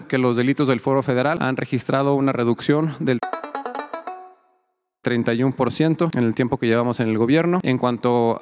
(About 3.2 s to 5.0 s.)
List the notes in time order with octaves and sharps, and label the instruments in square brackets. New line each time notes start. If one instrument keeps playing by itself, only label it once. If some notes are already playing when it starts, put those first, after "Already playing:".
[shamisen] F#4
E4
D4
C#4
B3
C#4
D4
E4
F#4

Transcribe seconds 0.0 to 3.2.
que los delitos del Foro Federal han registrado una reducción del